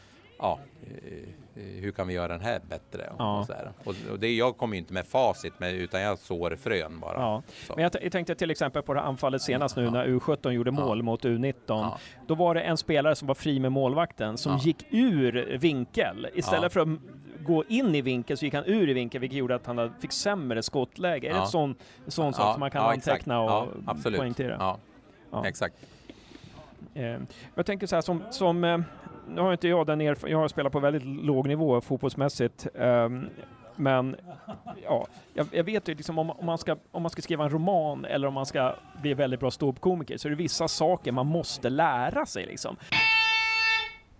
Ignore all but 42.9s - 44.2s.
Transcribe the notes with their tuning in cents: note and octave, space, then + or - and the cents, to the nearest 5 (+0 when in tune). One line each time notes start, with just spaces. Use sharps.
A4 +20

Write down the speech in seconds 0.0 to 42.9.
ja, eh, hur kan vi göra den här bättre? Ja. Och så här. Och, det, jag kommer ju inte med facit, med, utan jag sår frön bara. Ja. Men jag, jag, tänkte till exempel på det anfallet senast nu när U17 gjorde mål mot U19. Då var det en spelare som var fri med målvakten som gick ur vinkel. Istället för att gå in i vinkel så gick han ur i vinkel vilket gjorde att han fick sämre skottläge. Är det en sån, sån sak som man kan anteckna och absolut. poängtera? Ja, exakt. Eh, jag tänker så här som, som eh, nu har inte jag den erfarenheten, jag har spelat på väldigt låg nivå fotbollsmässigt. Ehm, men ja, jag, jag, vet ju liksom om, om, man ska, om man ska skriva en roman eller om man ska bli väldigt bra ståuppkomiker så är det vissa saker man måste lära sig liksom.